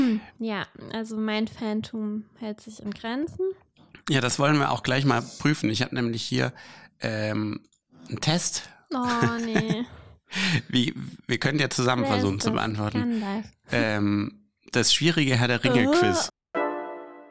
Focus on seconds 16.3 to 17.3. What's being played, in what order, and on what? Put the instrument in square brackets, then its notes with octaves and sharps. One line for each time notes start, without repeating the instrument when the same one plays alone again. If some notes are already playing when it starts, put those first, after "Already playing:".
[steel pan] D4 F4 G#4 B4 E5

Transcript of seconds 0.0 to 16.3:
Ja, also mein Phantom hält sich in Grenzen. Ja, das wollen wir auch gleich mal prüfen. Ich habe nämlich hier ähm, einen Test. Oh nee. Wie, wir können ja zusammen Wer versuchen zu beantworten. Ähm, das schwierige Herr der Ringe-Quiz.